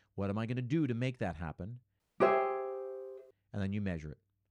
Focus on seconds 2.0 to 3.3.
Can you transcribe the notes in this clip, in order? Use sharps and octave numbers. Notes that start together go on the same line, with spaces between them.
G4 G#4 C5 E5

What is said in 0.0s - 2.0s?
What am I going to do to make that happen?